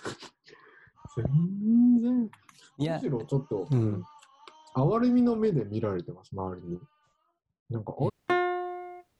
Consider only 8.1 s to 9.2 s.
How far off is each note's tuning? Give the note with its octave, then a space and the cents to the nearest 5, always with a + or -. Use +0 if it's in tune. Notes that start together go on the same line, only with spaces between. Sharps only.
F4 +40